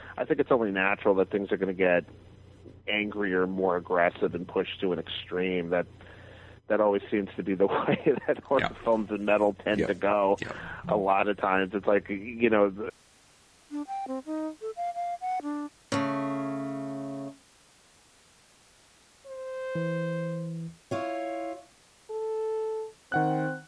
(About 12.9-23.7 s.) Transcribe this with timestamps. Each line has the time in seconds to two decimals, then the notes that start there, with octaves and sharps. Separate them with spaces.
13.71 D4
13.88 G5
14.08 C4
14.26 D#4
14.62 A4
14.77 F5
14.94 F5
15.21 F#5
15.42 D4
15.92 C#3 A3
19.27 C5
19.75 E3
20.91 E4 F4 C#5
22.10 A4
23.12 D#3 C4 F#5 F#6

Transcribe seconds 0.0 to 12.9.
I think it's only natural that things are going to get angrier, more aggressive, and pushed to an extreme. That that always seems to be the way that horror yeah. films and metal tend yeah. to go. Yeah. A lot of times, it's like you know